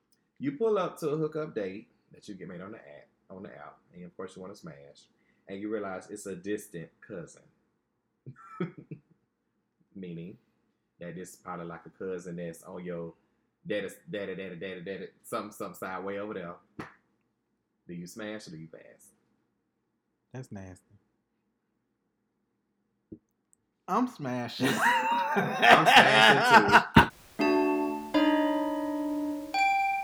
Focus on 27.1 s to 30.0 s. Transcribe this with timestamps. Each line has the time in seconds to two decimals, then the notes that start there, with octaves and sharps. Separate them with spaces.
27.39 A3 D4 F#4 A5
28.14 D4 D#4 C#5 D#5 B5
29.54 G5 D7